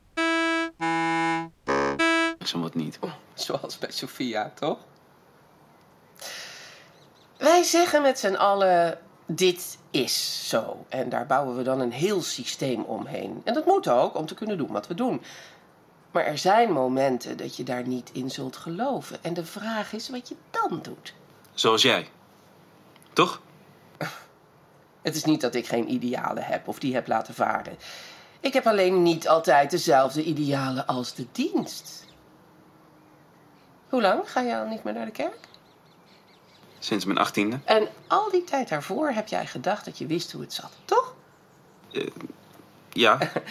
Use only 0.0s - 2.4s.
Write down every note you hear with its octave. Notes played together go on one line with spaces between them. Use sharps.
E4
E3
C#2
E4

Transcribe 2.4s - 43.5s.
is en wat niet. Zoals bij Sophia, toch? Wij zeggen met z'n allen: dit is zo. En daar bouwen we dan een heel systeem omheen. En dat moet ook om te kunnen doen wat we doen. Maar er zijn momenten dat je daar niet in zult geloven. En de vraag is wat je dan doet. Zoals jij. Toch? Het is niet dat ik geen idealen heb of die heb laten varen. Ik heb alleen niet altijd dezelfde idealen als de dienst. Hoe lang ga je al niet meer naar de kerk? Sinds mijn achttiende. En al die tijd daarvoor heb jij gedacht dat je wist hoe het zat, toch? Ja,